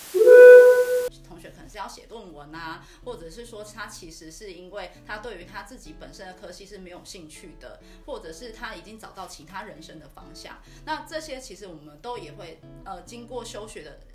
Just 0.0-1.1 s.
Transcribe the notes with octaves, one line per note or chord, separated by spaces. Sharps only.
F#4
A4
B4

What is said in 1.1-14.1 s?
同学可能是要写论文啊，或者是说他其实是因为他对于他自己本身的科系是没有兴趣的，或者是他已经找到其他人生的方向。那这些其实我们都也会呃经过休学的。